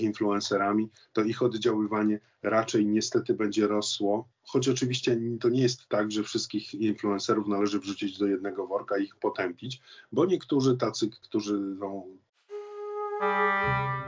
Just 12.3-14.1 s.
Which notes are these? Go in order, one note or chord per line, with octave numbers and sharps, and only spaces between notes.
G#4
G3
D2 C3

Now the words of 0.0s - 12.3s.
influencerami, to ich oddziaływanie raczej niestety będzie rosło. Choć oczywiście to nie jest tak, że wszystkich influencerów należy wrzucić do jednego worka i ich potępić, bo niektórzy tacy, którzy są